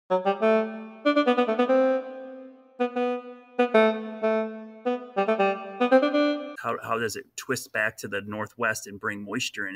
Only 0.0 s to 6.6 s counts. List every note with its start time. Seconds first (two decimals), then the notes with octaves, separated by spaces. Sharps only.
0.11 F#3
0.26 G3
0.42 A3
1.06 D4
1.16 D4
1.27 B3
1.38 B3
1.48 A3
1.59 B3
1.69 C4
2.80 B3
2.96 B3
3.59 B3
3.75 A3
4.23 A3
4.86 B3
5.17 G3
5.28 A3
5.39 G3
5.81 B3
5.92 C4
6.02 D4
6.13 D4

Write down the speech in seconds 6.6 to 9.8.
How, how does it twist back to the northwest and bring moisture in?